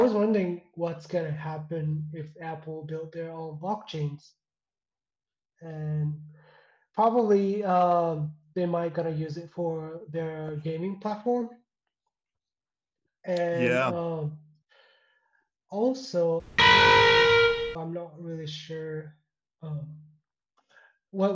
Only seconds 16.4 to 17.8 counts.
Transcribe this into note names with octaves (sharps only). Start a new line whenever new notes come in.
A#4 B5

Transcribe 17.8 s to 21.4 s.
i'm not really sure um, what